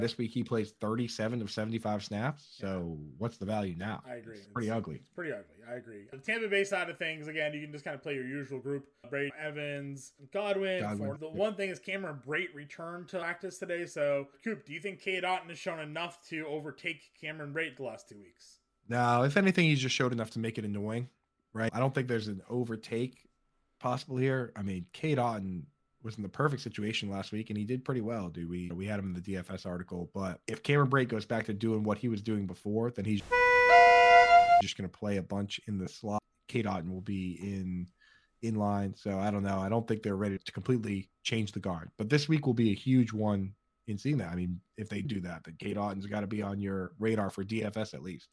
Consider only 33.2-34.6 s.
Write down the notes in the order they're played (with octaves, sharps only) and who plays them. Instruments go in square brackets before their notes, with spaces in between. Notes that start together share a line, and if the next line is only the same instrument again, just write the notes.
[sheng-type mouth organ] B4
[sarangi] F5